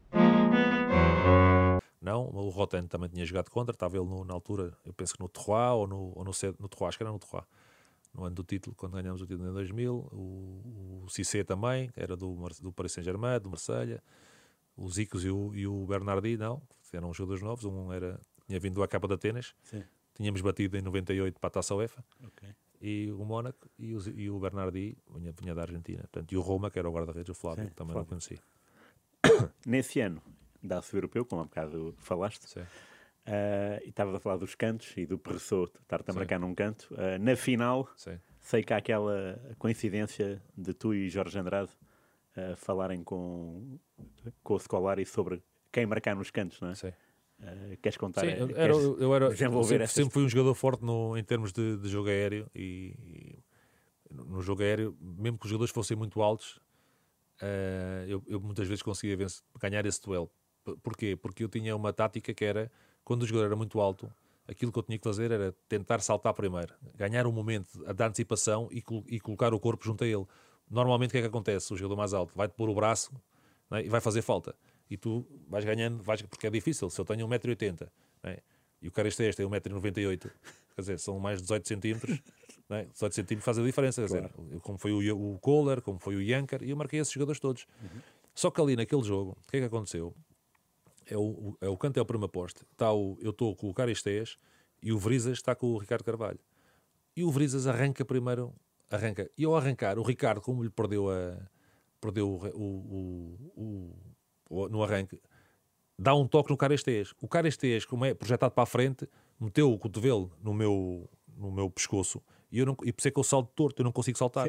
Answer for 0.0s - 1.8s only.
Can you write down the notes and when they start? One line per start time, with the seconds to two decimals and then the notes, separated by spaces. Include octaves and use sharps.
0.13 F3 G#3 A#3
0.51 B3
0.89 E2 F#3 C5
1.23 F#2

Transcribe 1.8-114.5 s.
não, o Roten também tinha jogado contra, estava ele no, na altura, eu penso que no Terroir ou no, ou no, no Terroir, acho que era no Terroir, no ano do título, quando ganhamos o título em 2000, o, o Cissé também, era do, do Paris Saint-Germain, do Marselha, os Zicos e o, e o Bernardi, não, eram jogadores novos, um era, tinha vindo à capa de Atenas, Sim. tínhamos batido em 98 para a Taça UEFA, okay e o Mónaco e o, e o Bernardi vinha, vinha da Argentina. Portanto, e o Roma, que era o guarda-redes, o Flávio, Sim, também Flávio. não conhecia. Nesse ano, da-se europeu, como há bocado falaste, uh, e estavas a falar dos cantos e do Perressot estar-te a marcar num canto. Uh, na final, Sim. sei que há aquela coincidência de tu e Jorge Andrade uh, falarem com, com o Scolari sobre quem marcar nos cantos, não é? Sim. Queres contar? Sim, eu, era, eu era, sempre, sempre, fui um jogador forte no, em termos de, de jogo aéreo e, e, no jogo aéreo, mesmo que os jogadores fossem muito altos, eu, eu, muitas vezes conseguia vencer, ganhar esse duelo. Porquê? Porque eu tinha uma tática que era, quando o jogador era muito alto, aquilo que eu tinha que fazer era tentar saltar primeiro, ganhar um momento da antecipação e, e colocar o corpo junto a ele. Normalmente o que é que acontece? O jogador mais alto vai-te pôr o braço né, e vai fazer falta e tu vais ganhando, vais, porque é difícil. Se eu tenho 1,80m né, e o cara este, este tem 1,98m, quer dizer, são mais de 18 centímetros, né, 18 centímetros faz a diferença. Claro. Quer dizer, como foi o, o Kohler, como foi o Yanker, e eu marquei esses jogadores todos. Uhum. Só que ali naquele jogo, o que é que aconteceu? É o, é o canto é o primeiro poste, está o, eu estou com o Caristeias e o Verizas está com o Ricardo Carvalho. E o Verizas arranca primeiro, arranca. E ao arrancar, o Ricardo, como lhe perdeu a perdeu o, o, o, no arranque, dá um toque no Carestês. O Carestês, como é projetado para a frente, meteu o cotovelo no meu, no meu pescoço e, eu não, e por isso é que eu salto torto, eu não consigo saltar.